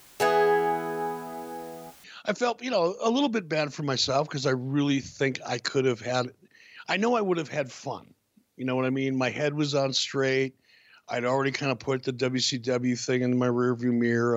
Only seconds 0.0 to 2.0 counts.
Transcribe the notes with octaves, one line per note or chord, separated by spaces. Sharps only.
E3 B3 G#4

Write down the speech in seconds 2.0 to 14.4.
I felt, you know, a little bit bad for myself because I really think I could have had I know I would have had fun. You know what I mean? My head was on straight. I'd already kind of put the WCW thing in my rearview mirror.